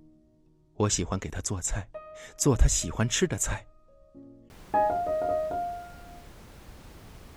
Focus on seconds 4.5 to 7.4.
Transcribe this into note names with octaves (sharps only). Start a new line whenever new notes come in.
D#5 G#5
F5
D#5
F5
D#5
F5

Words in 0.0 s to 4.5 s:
我喜欢给他做菜，做他喜欢吃的菜。